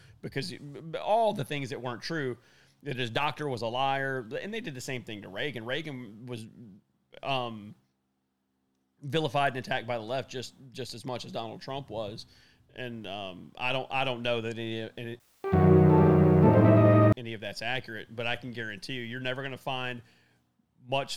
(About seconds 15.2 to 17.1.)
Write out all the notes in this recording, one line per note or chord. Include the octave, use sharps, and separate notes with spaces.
G4
F#2 D#3 F#3 F#4
A4
G3 G4
A2 G3 A3 C4 D#4 A4
C4 C5
E4 E5
D#4 D#5